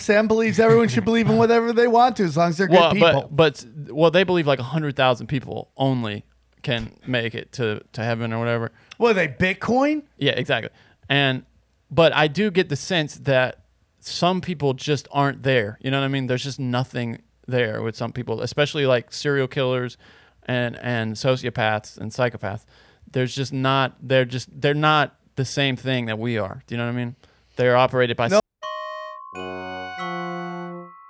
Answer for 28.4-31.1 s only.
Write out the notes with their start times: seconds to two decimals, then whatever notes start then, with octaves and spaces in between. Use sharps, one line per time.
28.63 D#5 C6 C#6
29.35 F#2 F#5 D#7 F#7
29.98 F3 C#6 E6 B6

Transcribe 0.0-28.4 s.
Sam believes everyone should believe in whatever they want to, as long as they're good people. but but well, they believe like hundred thousand people only can make it to to heaven or whatever. what are they Bitcoin? Yeah, exactly. And but I do get the sense that some people just aren't there. You know what I mean? There's just nothing there with some people, especially like serial killers and and sociopaths and psychopaths. There's just not they're just they're not the same thing that we are. Do you know what I mean? They're operated by No.